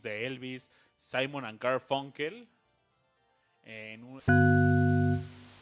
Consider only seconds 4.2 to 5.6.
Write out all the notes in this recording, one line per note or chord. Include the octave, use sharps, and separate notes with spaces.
G2 D3 B3 F#4 F5 F#6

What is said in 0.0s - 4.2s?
de Elvis, Simon and Garfunkel. En,